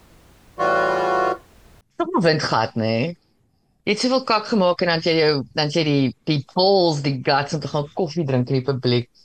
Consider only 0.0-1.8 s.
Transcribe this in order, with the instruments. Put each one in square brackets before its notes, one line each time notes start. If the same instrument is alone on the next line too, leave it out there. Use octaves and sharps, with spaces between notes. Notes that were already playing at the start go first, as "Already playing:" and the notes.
[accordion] A2 E3 G3 F4 F#4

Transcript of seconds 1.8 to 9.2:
Tog 'n windgat, nê? Nee. Jy het soveel kak gemaak en dan jy jou dan jy die die balls, die guts om te gaan koffie drink in die publiek.